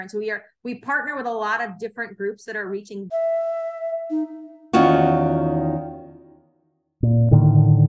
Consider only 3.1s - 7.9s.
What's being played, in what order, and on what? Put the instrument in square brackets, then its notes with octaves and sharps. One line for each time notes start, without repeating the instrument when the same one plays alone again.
[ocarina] E5
D#4
[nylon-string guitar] E2 D#3 C#4 F4 F#4
[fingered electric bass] A#2
A2 D3 D#3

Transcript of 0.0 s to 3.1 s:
And so we are we partner with a lot of different groups that are reaching